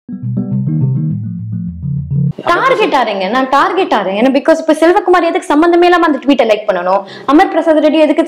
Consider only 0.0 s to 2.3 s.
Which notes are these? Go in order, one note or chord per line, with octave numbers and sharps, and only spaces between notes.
G3 B3
B2
G3 B3
C3
D#3 G3 A#3 D#4
C3
D#3 G3 A#3 D#4
A2
F3 A3
A2
F3 A3
E2
C#3 F3
E2
C#3 F3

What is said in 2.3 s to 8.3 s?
டார்கெட் ஆறீங்க. நான் டார்கெட் ஆறேன். ஏன்னா பிகாஸ் இப்ப செல்வகுமார் எதுக்கு சம்பந்தமே இல்லாம அந்த ட்வீட்டை லைக் பண்ணணும்? அமர் பிரசாத் ரெட்டி எதுக்கு